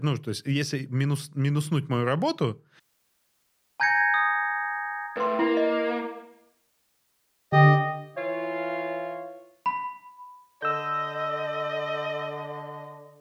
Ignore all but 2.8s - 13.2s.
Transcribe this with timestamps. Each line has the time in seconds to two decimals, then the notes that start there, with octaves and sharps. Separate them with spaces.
3.80 G#5 A#5 G6 G#6 A#6 C#7
4.14 D#6
5.17 A2 B4 C6
5.39 A#3 E4
5.57 D#5
7.52 D3 G4 D#5
8.17 E3 E4 F4 C#5 F5
9.66 B5
10.62 D3 D#5 E6 G6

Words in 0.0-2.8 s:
Ну, то есть если минус, минуснуть мою работу